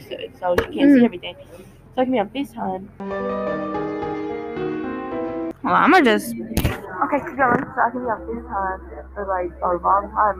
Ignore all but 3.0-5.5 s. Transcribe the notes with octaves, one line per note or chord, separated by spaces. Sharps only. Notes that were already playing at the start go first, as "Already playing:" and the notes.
Already playing: G3
D5
B3
D#5
D#3 D5
D#3 G#4
D#3 G#4
A#3
D#3 F#4
C4
B3 E4
E4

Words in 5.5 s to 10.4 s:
Well, I'm gonna just, Okay, keep going. So I can be on FaceTime for like a long time.